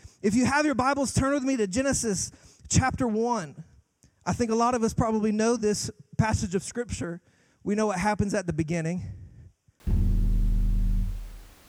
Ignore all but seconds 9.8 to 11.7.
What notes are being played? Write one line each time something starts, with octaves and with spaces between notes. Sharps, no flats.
D#1 F#2